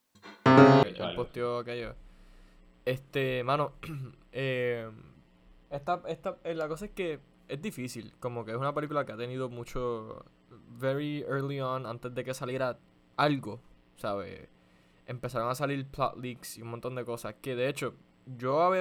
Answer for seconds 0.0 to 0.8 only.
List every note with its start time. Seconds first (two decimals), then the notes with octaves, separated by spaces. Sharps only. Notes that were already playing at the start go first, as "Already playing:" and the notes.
0.46 C3
0.57 C#3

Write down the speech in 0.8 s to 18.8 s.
Que él posteó aquello. Este, mano, eh, esta, esta, eh, la cosa es que es difícil, como que es una película que ha tenido mucho, very early on, antes de que saliera algo, ¿sabes? Empezaron a salir plot leaks y un montón de cosas, que de hecho yo había